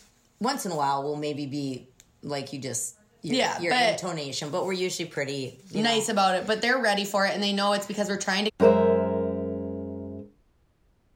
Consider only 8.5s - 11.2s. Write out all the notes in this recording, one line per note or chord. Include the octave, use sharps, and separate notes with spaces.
F#2 G#3 A#4 C5 E5